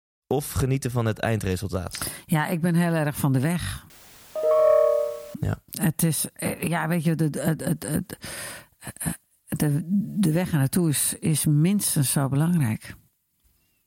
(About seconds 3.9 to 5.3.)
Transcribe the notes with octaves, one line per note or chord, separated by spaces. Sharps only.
D#5
A#4
C#6
D5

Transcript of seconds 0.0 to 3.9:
of genieten van het eindresultaat? Ja, ik ben heel erg van de weg.